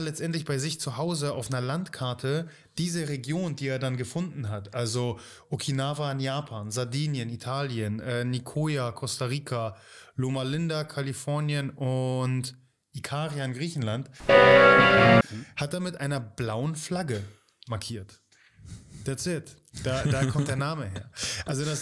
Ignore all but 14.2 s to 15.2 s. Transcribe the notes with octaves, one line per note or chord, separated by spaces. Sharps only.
G3 B3 C4 B4 C#5 E5
C#4
G3 F5
A#2 D3 F#3 A#3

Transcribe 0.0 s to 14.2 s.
letztendlich bei sich zu Hause auf einer Landkarte diese Region, die er dann gefunden hat, also Okinawa in Japan, Sardinien, Italien, äh, Nicoya, Costa Rica, Loma Linda, Kalifornien und Ikaria in Griechenland,